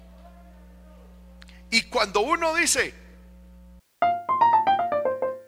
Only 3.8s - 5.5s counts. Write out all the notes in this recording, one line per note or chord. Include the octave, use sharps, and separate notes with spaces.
F5
C6
A#5
A5
G5
F5
D5
C5
C5